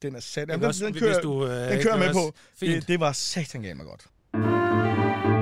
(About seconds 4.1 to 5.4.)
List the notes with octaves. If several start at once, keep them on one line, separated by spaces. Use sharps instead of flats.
A2
G2 F4
A2
G4
A2
G2
A2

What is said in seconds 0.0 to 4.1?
den er sat. Jamen, den, også, den, hvis kører, du, øh, den kører med på. Fint. Det, det var satan mig godt.